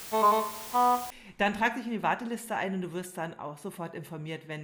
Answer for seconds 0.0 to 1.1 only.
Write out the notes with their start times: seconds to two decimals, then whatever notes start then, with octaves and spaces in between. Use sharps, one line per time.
0.12 A3
0.22 G#3
0.31 A3
0.73 B3